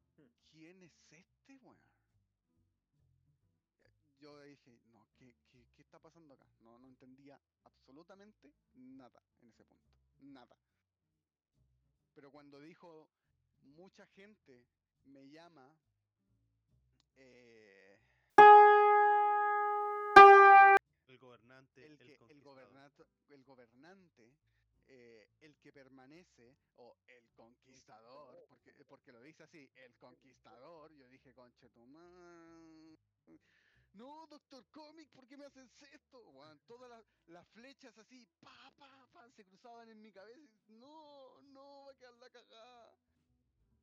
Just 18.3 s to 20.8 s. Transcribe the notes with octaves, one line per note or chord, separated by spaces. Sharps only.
G#4
G4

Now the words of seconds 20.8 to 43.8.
El gobernante, el, el, que, el, conquistador. gobernante, el gobernante, eh, el que permanece, o el conquistador, porque, porque lo dice así, el conquistador, yo dije, conche tu ma- No, Doctor Comic, ¿por qué me haces esto? Todas las, las flechas así, pa, pa, pa, se cruzaban en mi cabeza. y, No, no, va a quedar la cagada.